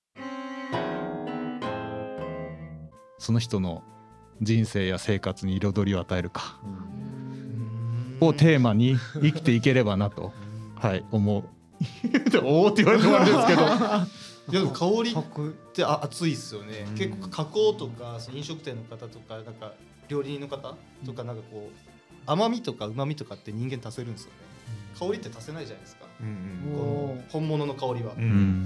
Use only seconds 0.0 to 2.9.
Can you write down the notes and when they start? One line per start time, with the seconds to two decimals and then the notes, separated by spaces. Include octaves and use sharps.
0.17 C4 C#4
0.72 B1 E2 D#3 F3 G#4 B5
1.27 D3 B3 C4
1.62 F2 A2 G#3 C4 C6
2.18 D#2 E3 C5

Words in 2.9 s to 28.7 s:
その人の人生や生活に彩りを与えるかをテーマに生きていければなとはい思う。おおって言われてもあれですけど。いやでも香りってあ熱いですよね、結構加工とかその飲食店の方とかなんか料理人の方とかなんかこう甘みとか旨みとかって人間足せるんですよね。香りって足せないじゃないですか、うんこの本物の香りは、うん。